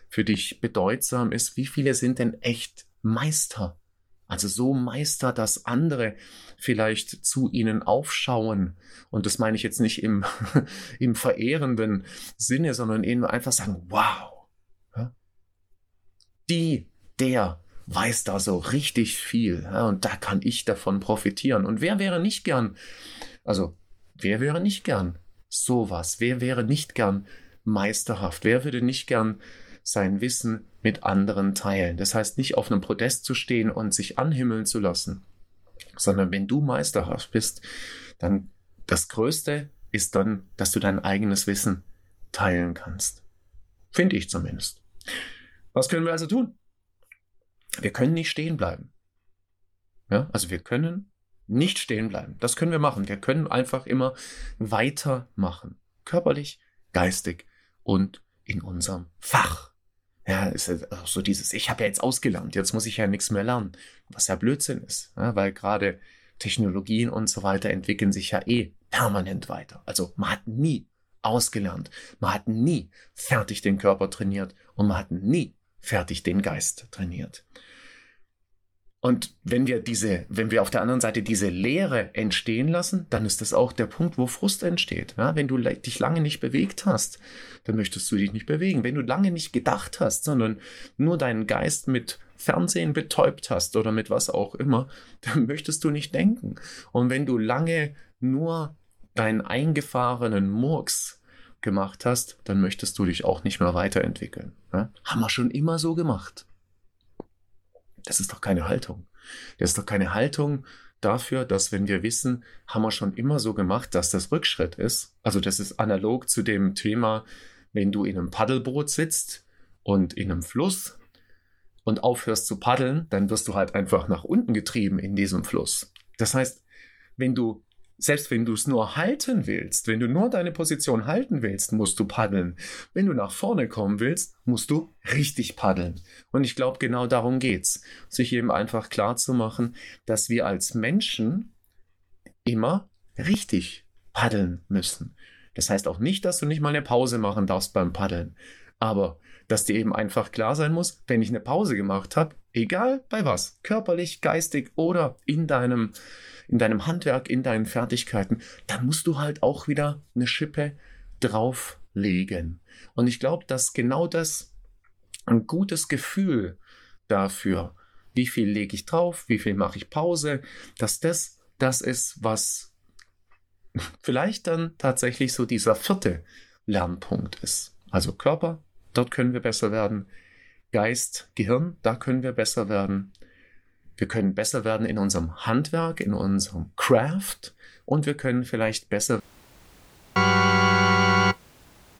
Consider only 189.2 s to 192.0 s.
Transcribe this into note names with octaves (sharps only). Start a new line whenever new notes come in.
G2 F#3 B4 C#6 F6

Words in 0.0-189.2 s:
für dich bedeutsam ist, wie viele sind denn echt Meister? Also so Meister, dass andere vielleicht zu ihnen aufschauen. Und das meine ich jetzt nicht im, im verehrenden Sinne, sondern eben einfach sagen, wow, die, der weiß da so richtig viel. und da kann ich davon profitieren. Und wer wäre nicht gern, also Wer wäre nicht gern sowas? Wer wäre nicht gern meisterhaft? Wer würde nicht gern sein Wissen mit anderen teilen? Das heißt, nicht auf einem Podest zu stehen und sich anhimmeln zu lassen, sondern wenn du meisterhaft bist, dann das Größte ist dann, dass du dein eigenes Wissen teilen kannst. Finde ich zumindest. Was können wir also tun? Wir können nicht stehen bleiben. Ja, also wir können nicht stehen bleiben. Das können wir machen. Wir können einfach immer weitermachen. Körperlich, geistig und in unserem Fach. Ja, ist ja auch so dieses, ich habe ja jetzt ausgelernt, jetzt muss ich ja nichts mehr lernen. Was ja Blödsinn ist, ja, weil gerade Technologien und so weiter entwickeln sich ja eh permanent weiter. Also man hat nie ausgelernt, man hat nie fertig den Körper trainiert und man hat nie fertig den Geist trainiert. Und wenn wir diese, wenn wir auf der anderen Seite diese Leere entstehen lassen, dann ist das auch der Punkt, wo Frust entsteht. Ja, wenn du dich lange nicht bewegt hast, dann möchtest du dich nicht bewegen. Wenn du lange nicht gedacht hast, sondern nur deinen Geist mit Fernsehen betäubt hast oder mit was auch immer, dann möchtest du nicht denken. Und wenn du lange nur deinen eingefahrenen Murks gemacht hast, dann möchtest du dich auch nicht mehr weiterentwickeln. Ja? Haben wir schon immer so gemacht. Das ist doch keine Haltung. Das ist doch keine Haltung dafür, dass wenn wir wissen, haben wir schon immer so gemacht, dass das Rückschritt ist. Also das ist analog zu dem Thema, wenn du in einem Paddelboot sitzt und in einem Fluss und aufhörst zu paddeln, dann wirst du halt einfach nach unten getrieben in diesem Fluss. Das heißt, wenn du selbst wenn du es nur halten willst, wenn du nur deine Position halten willst, musst du paddeln. Wenn du nach vorne kommen willst, musst du richtig paddeln. Und ich glaube, genau darum geht's. Sich eben einfach klar zu machen, dass wir als Menschen immer richtig paddeln müssen. Das heißt auch nicht, dass du nicht mal eine Pause machen darfst beim Paddeln. Aber dass dir eben einfach klar sein muss, wenn ich eine Pause gemacht habe, egal bei was, körperlich, geistig oder in deinem in deinem Handwerk, in deinen Fertigkeiten, dann musst du halt auch wieder eine Schippe drauflegen. Und ich glaube, dass genau das ein gutes Gefühl dafür, wie viel lege ich drauf, wie viel mache ich Pause, dass das das ist, was vielleicht dann tatsächlich so dieser vierte Lernpunkt ist. Also Körper, dort können wir besser werden. Geist, Gehirn, da können wir besser werden. Wir können besser werden in unserem Handwerk, in unserem Craft und wir können vielleicht besser